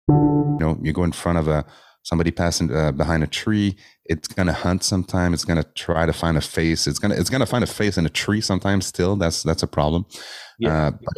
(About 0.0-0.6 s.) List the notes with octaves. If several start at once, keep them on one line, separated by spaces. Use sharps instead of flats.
D3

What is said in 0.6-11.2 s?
know you go in front of a somebody passing uh, behind a tree it's going to hunt sometime it's going to try to find a face it's going to it's going to find a face in a tree sometimes still that's that's a problem yeah. Uh, but